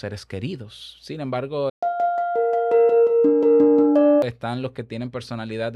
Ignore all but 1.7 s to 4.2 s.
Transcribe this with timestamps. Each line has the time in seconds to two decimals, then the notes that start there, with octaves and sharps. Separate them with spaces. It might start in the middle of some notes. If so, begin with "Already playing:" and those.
1.83 F5
2.00 F5
2.18 F5
2.36 A#4
2.53 F5
2.71 A#4
2.89 A#4
3.07 A#4
3.24 D4
3.43 A#4
3.60 D4
3.78 D4
3.96 D5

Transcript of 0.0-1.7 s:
seres queridos. Sin embargo,